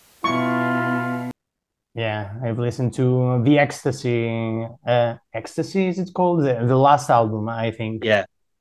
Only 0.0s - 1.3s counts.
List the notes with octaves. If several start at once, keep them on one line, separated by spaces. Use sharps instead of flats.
B2 E4 F4 C#6